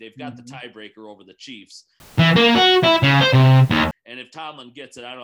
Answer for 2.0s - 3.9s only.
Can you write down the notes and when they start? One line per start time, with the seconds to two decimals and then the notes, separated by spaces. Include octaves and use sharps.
2.19 E3
2.36 A#3
2.55 F#4
2.83 E4
3.03 C#3
3.21 C5
3.33 C3
3.70 D#2